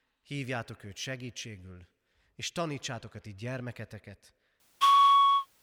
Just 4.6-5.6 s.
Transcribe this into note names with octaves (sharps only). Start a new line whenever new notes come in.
C#6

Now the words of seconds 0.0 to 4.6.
Hívjátok őt segítségül, és tanítsátok a ti gyermeketeket,